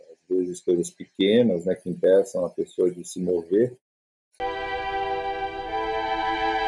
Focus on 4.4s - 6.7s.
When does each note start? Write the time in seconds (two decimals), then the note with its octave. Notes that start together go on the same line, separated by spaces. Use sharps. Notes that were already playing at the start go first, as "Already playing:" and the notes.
Already playing: E4 G4 B4 G5
5.66 E4 A4 G5